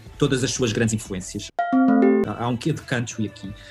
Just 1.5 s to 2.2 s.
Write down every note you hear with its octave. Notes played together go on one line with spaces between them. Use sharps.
F5
C4
A3
G4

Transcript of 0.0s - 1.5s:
todas as suas grandes influências.